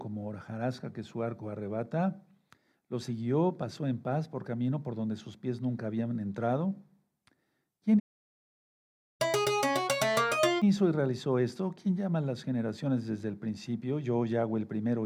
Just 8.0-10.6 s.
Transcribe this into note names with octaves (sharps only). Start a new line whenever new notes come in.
E4
G#4
G#4
C#4
F#4
C#5
A3
A#3
D#5
F4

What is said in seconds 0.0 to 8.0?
como hojarasca que su arco arrebata, lo siguió, pasó en paz por camino por donde sus pies nunca habían entrado. ¿Quién